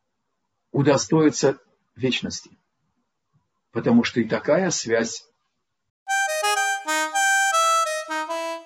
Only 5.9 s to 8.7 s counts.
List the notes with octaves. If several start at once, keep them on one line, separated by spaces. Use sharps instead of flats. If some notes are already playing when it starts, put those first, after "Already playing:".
G5
D#5
G#4
G5
D#4
G5
E5
D#5
D#4
E4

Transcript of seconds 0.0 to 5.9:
удостоиться вечности. Потому что и такая связь